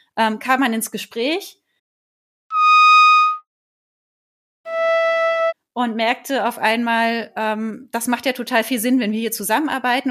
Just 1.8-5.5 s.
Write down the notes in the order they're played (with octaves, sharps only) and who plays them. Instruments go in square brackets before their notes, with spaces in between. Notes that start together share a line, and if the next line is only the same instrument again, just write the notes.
[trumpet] D#6
[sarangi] E5